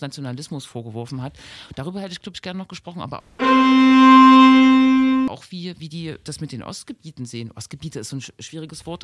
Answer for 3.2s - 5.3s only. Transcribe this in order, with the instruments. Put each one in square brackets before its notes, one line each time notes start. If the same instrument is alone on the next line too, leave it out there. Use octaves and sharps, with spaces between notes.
[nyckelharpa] C4 C5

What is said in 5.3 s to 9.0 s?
auch wie, wie die das mit den Ostgebieten sehen. Ostgebiete ist so ein sch- schwieriges Wort,